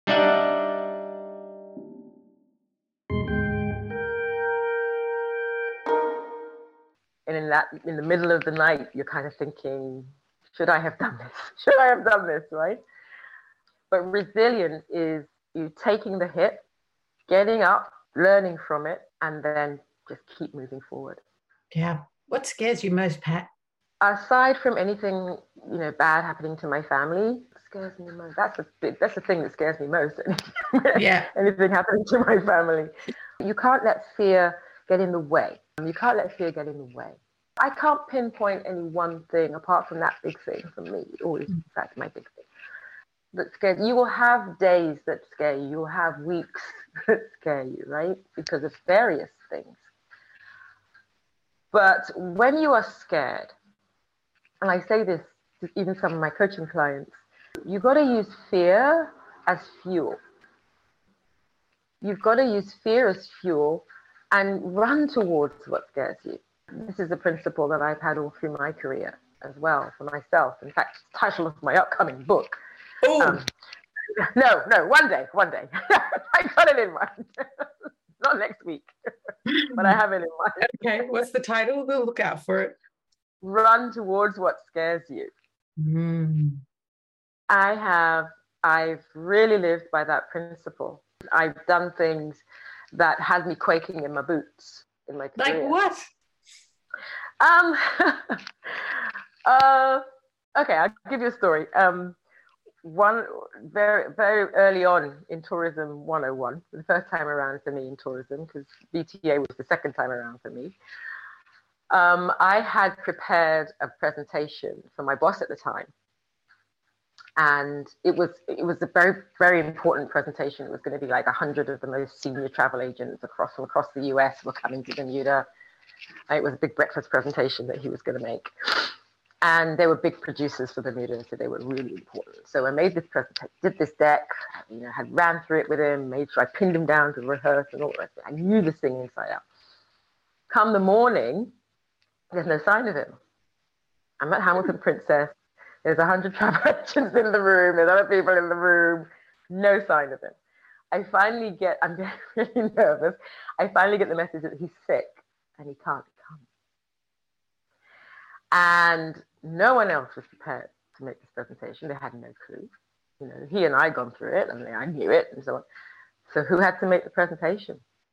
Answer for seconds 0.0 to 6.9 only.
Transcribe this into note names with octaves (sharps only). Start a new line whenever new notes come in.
G3 D4 D#4 D5 E5 F#5
E2 G2 B2 G#3 C6
D2 G#2 G#3 G5
A#4 G5
D#4 A#4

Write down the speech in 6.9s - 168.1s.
and in that in the middle of the night you're kind of thinking should i have done this? Should i have done this right? But resilience is you taking the hit getting up learning from it and then just keep moving forward. Yeah. What scares you most pat? Aside from anything you know bad happening to my family scares me most that's the that's the thing that scares me most yeah. anything happening to my family. You can't let fear get in the way you can't let fear get in the way. I can't pinpoint any one thing apart from that big thing for me. Always, fact, my big thing that scares you. will have days that scare you. You'll have weeks that scare you, right? Because of various things. But when you are scared, and I say this to even some of my coaching clients, you've got to use fear as fuel. You've got to use fear as fuel and run towards what scares you. This is a principle that I've had all through my career as well for myself. In fact, it's the title of my upcoming book. Um, no, no, one day, one day. I got it in mind. Not next week, but I have it in mind. Okay, what's the title? We'll look out for it. Run towards what scares you. Mm. I have, I've really lived by that principle. I've done things that had me quaking in my boots in my career. Like what? Um. uh. Okay, I'll give you a story. Um. One very very early on in tourism 101, the first time around for me in tourism, because BTA was the second time around for me. Um, I had prepared a presentation for my boss at the time, and it was it was a very very important presentation. It was going to be like a hundred of the most senior travel agents across from across the US were coming to Bermuda. It was a big breakfast presentation that he was going to make, and they were big producers for Bermuda, so they were really important. So I made this presentation, did this deck, you know, had ran through it with him, made sure I pinned him down to rehearse and all that. I knew this thing inside out. Come the morning, there's no sign of him. I'm at Hamilton Princess there's a hundred travel agents in the room. There's other people in the room. No sign of him. I finally get, I'm getting really nervous. I finally get the message that he's sick and he can't come. And no one else was prepared to make this presentation. They had no clue. You know, he and I gone through it and I knew it and so on. So who had to make the presentation?